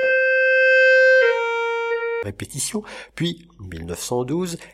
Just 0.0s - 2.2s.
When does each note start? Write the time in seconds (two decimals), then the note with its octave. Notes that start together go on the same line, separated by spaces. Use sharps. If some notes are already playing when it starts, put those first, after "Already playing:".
Already playing: C5
1.22 A#4
1.92 A#4